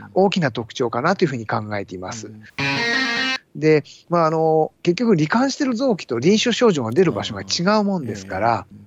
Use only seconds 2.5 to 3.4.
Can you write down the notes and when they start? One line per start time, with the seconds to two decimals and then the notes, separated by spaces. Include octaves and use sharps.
2.60 C#3
2.76 A#3
2.93 C4
3.05 A#3
3.17 C4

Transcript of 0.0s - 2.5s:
大きな特徴かなというふうに考えています。